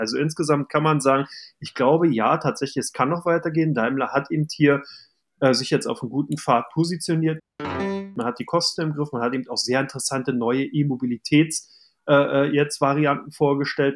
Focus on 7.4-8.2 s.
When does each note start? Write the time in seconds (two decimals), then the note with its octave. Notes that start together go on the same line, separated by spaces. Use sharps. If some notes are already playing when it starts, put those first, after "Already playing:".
7.60 D3
7.65 F#2
7.70 F2
7.75 C3
7.80 G3